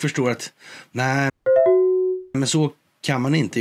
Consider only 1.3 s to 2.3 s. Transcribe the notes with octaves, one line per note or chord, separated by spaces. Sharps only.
C5
E5
F#4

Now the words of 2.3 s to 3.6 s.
men så kan man inte